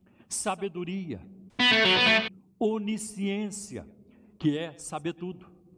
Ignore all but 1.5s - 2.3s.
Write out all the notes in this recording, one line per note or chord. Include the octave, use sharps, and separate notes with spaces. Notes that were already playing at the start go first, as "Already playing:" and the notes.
B3
A3
F#3
B3
A3